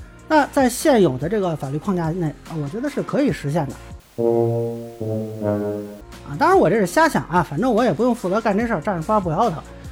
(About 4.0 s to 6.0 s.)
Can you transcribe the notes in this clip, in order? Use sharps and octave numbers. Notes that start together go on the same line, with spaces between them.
A#2
A2
G#2